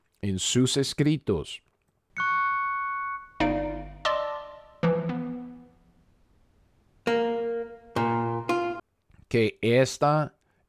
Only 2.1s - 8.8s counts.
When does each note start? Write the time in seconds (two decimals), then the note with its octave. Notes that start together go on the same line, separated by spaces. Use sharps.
2.17 C#6 F#6 C#7
3.40 G1 D#4 D5 F5 D7
4.05 D5 D#5 A5 C6 D6 E6
4.83 E3 F3
5.09 B3
7.07 A#3
7.96 A#2
8.49 F4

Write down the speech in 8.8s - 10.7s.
que esta,